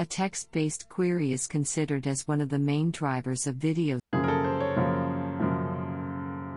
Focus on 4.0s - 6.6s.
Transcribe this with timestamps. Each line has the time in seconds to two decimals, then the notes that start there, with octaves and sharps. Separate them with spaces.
4.13 F#2 C#3 F3 A#3 G#4
4.24 A#4
4.28 A4
4.44 C5
4.60 C#5
4.76 F#2 C#3 F3 A#3
5.39 F#2 C#3 F3 A#3